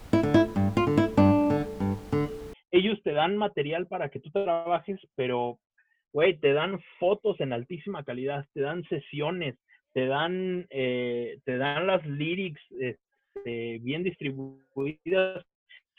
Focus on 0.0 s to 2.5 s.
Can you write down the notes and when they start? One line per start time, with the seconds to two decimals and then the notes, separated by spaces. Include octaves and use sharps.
0.13 E4
0.23 D3
0.34 E4
0.56 G2
0.77 F4
0.87 D3
0.97 E4
1.17 G2 D4
1.50 D3
1.80 G2
2.12 D3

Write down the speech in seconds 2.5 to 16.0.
Ellos te dan material para que tú trabajes, pero, güey, te dan fotos en altísima calidad, te dan sesiones, te dan, eh, te dan las lyrics este, bien distribuidas,